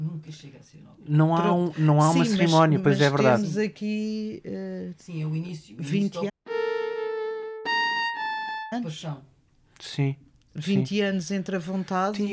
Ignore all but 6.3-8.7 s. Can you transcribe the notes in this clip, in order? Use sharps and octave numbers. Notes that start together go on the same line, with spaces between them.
A4 A#4
A4
A#5
A5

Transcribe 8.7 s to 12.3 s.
anos. Sim. 20 Sim. anos entre a vontade Tinha